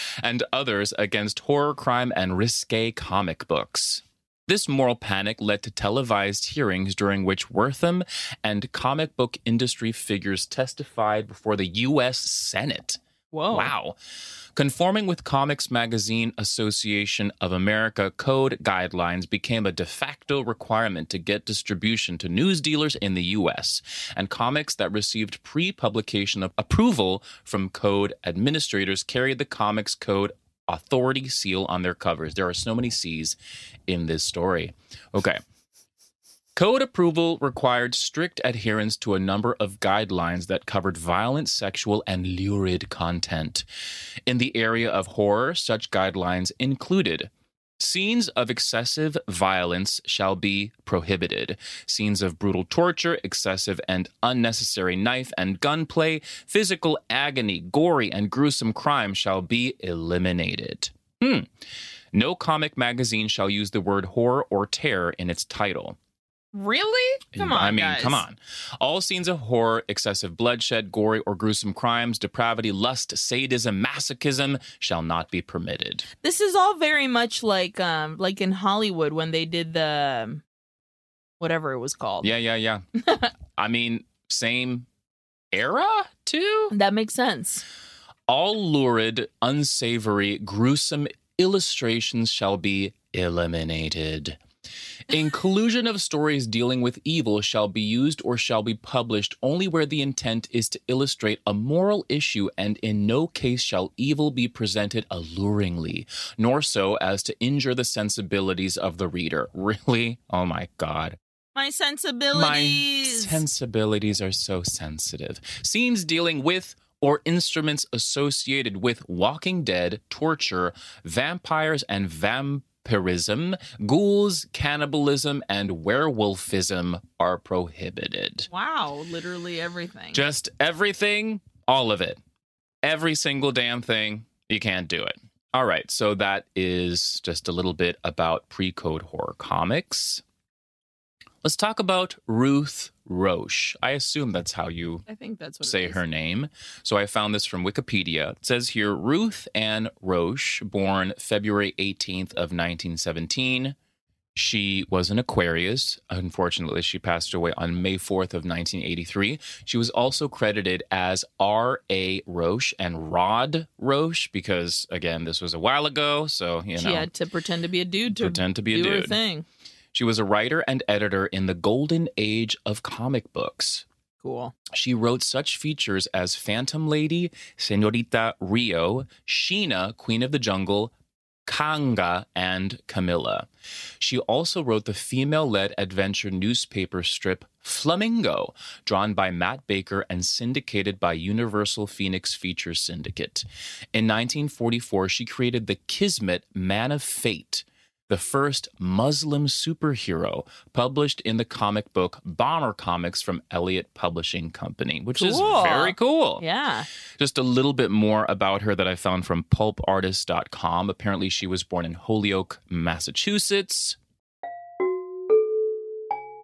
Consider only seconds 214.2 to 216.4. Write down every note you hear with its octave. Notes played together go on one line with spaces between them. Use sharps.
F5
F#4
A4
G#5